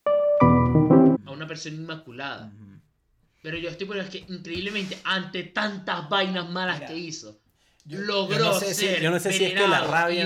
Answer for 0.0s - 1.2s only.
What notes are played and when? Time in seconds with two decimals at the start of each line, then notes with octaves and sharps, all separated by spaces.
0.07 D5
0.40 E2 B2 B3 B5 D6
0.75 D#3
0.90 E3 C4 C#4 E4 G4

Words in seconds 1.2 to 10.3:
Ujú. a una persona inmaculada, Ujú. pero yo estoy poniendo es que increíblemente ante tantas vainas malas Mira, que hizo, Yo- logró yo no sé si, ser yo no sé si es que la rabia